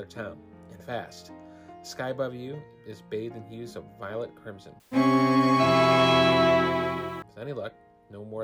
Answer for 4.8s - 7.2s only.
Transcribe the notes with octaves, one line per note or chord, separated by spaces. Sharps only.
C3 C4 C#4 G#5 C#6
F2 E4 F#4 E5